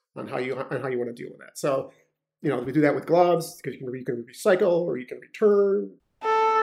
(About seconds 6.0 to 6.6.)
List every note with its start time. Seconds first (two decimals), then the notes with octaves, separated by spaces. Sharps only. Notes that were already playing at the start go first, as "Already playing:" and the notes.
6.23 A4